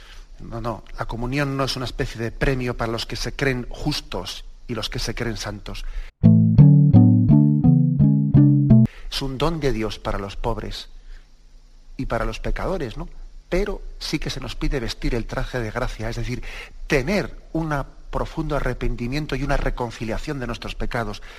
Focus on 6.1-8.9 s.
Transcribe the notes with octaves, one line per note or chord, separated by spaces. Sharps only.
A2 E3 A3
D3 F#3 A3 C#4
A2 F#3 B3 D4
D3 A3 D4
C#3 E3 B3
D3 G#3 C#4
C#3 G#3 B3 D4
B2 A3